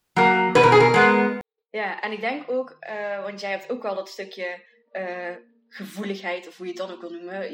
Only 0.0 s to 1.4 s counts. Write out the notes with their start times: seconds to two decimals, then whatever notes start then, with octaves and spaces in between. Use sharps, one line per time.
0.16 F#3 A#3
0.55 B2 B4
0.63 A#4
0.72 G#4
0.80 A#4
0.94 G#3 B3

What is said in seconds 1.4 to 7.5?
ja, en ik denk ook, eh, want jij hebt ook wel dat stukje eh, gevoeligheid, of hoe je het dan ook wil noemen.